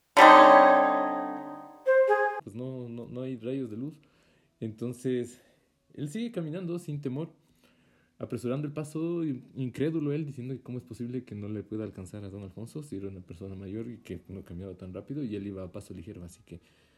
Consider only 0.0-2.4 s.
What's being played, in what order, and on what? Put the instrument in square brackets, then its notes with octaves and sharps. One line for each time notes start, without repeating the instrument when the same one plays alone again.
[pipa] D3 G3 C4 D#4 [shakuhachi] C#5
[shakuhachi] C5
G#4